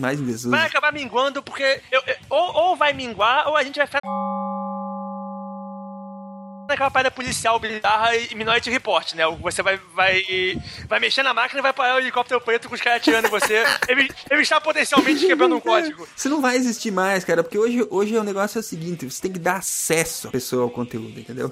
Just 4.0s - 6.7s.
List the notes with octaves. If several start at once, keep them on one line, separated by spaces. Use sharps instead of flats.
G3 C#5 G#5 C6 D6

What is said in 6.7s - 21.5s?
naquela parada policial bizarra e Minority Report, né? Você vai, vai, vai mexer na máquina e vai parar o helicóptero preto com os caras atirando em você. ele, ele está potencialmente quebrando um código. Isso não vai existir mais, cara, porque hoje, hoje o negócio é o seguinte, você tem que dar acesso à pessoa ao conteúdo, entendeu?